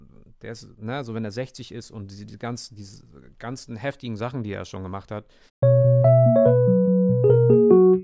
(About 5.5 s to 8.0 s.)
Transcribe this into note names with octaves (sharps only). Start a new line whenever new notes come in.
B2 C#5
B2
B2 E5
A#3
C#5
B2 B4
F#3
F#3
B2
G#4
B2 A#4
A#3 G#4
F#3 F#4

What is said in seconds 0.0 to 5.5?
der ist, ne, so wenn er 60 ist und diese, die ganzen, diese ganzen heftigen Sachen, die er schon gemacht hat,